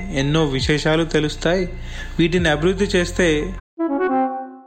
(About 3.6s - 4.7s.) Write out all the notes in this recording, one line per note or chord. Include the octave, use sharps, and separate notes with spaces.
E4
C#4
F#4
C4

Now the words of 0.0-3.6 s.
ఎన్నో విశేషాలు తెలుస్తాయి. వీటిని అభివృద్ధి చేస్తే